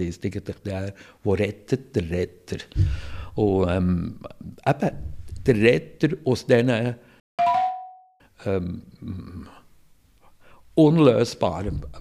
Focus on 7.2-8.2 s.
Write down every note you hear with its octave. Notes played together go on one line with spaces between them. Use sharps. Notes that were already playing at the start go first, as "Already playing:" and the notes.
F5
B5
F#5